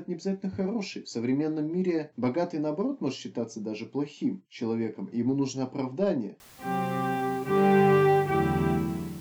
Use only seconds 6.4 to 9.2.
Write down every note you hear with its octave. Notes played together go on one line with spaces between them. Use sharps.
C3 F#3 C4 G4
G2 D3 G3 G4
E2 D3 F#3 A3 E4 G4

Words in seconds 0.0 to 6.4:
это не обязательно хороший. В современном мире богатый наоборот может считаться даже плохим человеком, ему нужно оправдание.